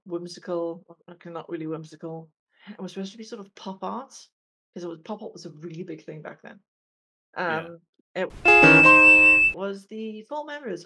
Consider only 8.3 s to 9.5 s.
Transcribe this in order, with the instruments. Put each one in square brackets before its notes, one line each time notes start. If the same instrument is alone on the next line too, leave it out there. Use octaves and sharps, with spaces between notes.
[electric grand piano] F4 G#4 [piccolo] E7
[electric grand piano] D#3 E3 C#4
D#4 C5 C6